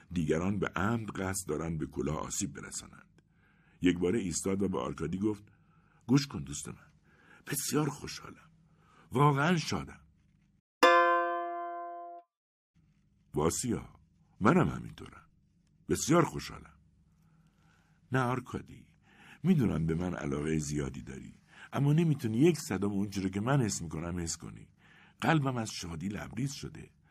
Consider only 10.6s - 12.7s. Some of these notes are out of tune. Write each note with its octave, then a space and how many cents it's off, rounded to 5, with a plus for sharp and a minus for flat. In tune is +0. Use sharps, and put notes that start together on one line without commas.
F4 -15 C5 -20 D6 +0